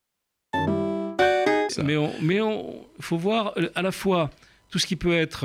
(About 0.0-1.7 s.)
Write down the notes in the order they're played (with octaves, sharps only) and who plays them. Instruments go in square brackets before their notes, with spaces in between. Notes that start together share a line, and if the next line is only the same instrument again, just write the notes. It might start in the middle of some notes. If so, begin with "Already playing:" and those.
[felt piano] F#2 D#3 [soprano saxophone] A5
[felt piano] G3 [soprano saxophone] E4
[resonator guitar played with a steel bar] F#4 [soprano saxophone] D5 [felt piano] F#6 G6
[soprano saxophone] D#4 [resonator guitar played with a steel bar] G#4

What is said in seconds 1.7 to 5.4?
ça. Mais il mais on, faut voir à la fois tout ce qui peut être